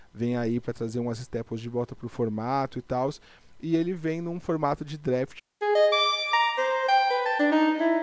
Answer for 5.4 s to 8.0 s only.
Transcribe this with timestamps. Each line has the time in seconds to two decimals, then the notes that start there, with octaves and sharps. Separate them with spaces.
5.62 G#4
5.75 D#5
5.92 D6
6.33 A#5
6.58 C5
6.88 G5
7.10 B4
7.26 A5
7.39 D4
7.52 D#4
7.80 E4